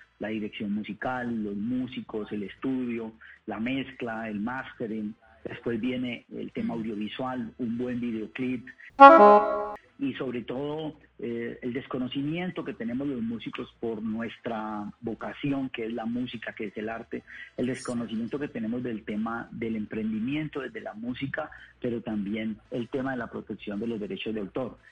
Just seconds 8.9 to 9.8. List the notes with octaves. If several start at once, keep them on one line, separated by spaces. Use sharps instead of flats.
C#4
E4
G#3